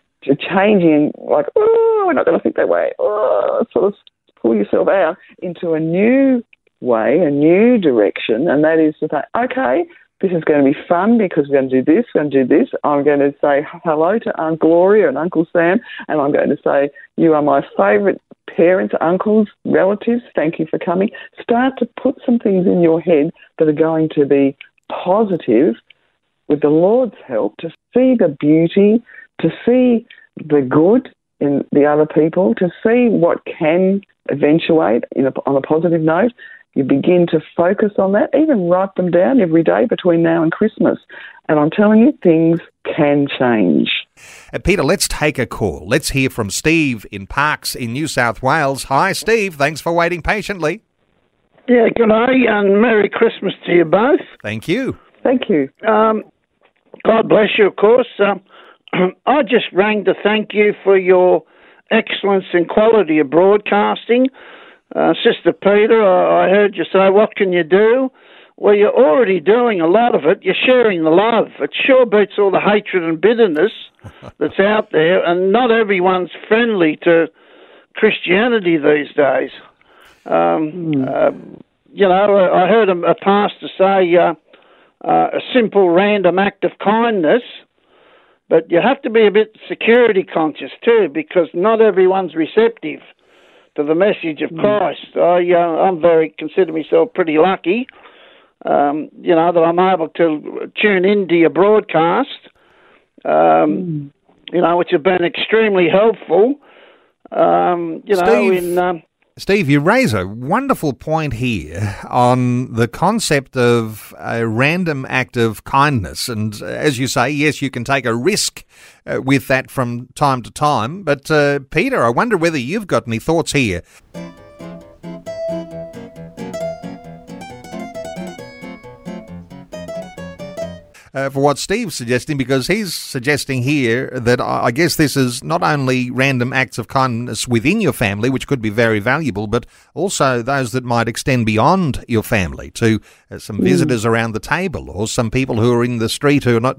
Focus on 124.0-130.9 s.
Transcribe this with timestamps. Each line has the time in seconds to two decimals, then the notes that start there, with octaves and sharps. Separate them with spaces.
124.14 F3 G#3 C4 E4 D5
124.37 G#2
124.59 F3 G#3 C4 E4
124.81 G#2
125.03 F3 G#3 C4 E4
125.26 G#2 E5
125.48 F3 G#3 C4 E4
125.71 E2
125.93 B2 F#3 A#3 C#4
126.16 E2
126.37 B2 F#3 A#3 C#4
126.53 E5
126.60 E2 F5
126.82 B2 F#3 A#3 C#4
127.04 E2
127.28 B2 F#3 A#3 C#4
127.41 G5
127.50 B2 F#5
127.64 F#5
127.72 F#3 A3 C4 F4
127.80 F5
127.94 B2 E5
128.05 F#5
128.16 F#3 A3 C4 F4 G5
128.27 F#5
128.38 B2 C#5
128.61 F#3 A3 C4 F4
128.83 B2
129.05 F#3 A3 C4 F4
129.28 F2
129.50 C#3 F#3
129.72 F2 D#5
129.88 E5
129.95 C#3 F#3
130.02 F#5
130.17 F2 C#5
130.39 C#3 F#3 D5
130.57 E5
130.61 F2 D#5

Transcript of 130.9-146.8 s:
uh, for what Steve's suggesting, because he's suggesting here that I guess this is not only random acts of kindness within your family, which could be very valuable, but also those that might extend beyond your family to uh, some mm. visitors around the table or some people who are in the street who are not